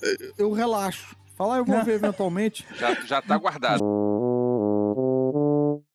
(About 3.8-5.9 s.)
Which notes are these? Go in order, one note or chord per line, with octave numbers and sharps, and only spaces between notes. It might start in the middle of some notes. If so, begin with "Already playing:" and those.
Already playing: G#2
B2
G#2
C3
D3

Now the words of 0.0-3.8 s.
eu relaxo. Falar, eu vou ver eventualmente. Já, já tá guardado.